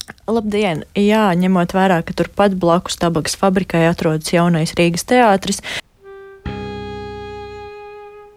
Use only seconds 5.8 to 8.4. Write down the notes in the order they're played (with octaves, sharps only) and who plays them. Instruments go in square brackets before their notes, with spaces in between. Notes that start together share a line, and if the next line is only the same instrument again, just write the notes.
[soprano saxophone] G4
[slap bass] C2 G2 B2 [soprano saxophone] G#4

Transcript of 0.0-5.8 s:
Labdien! Jā, ņemot vērā, ka turpat blakus tabakas fabrikai atrodas jaunais Rīgas teātris,